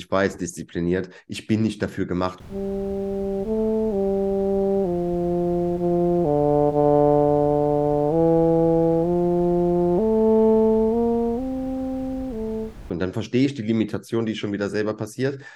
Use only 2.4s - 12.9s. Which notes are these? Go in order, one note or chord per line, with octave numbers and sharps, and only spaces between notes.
G3
A3
G3
F3
F3
D3
D3
E3
F3
A3
A#3
C4
A3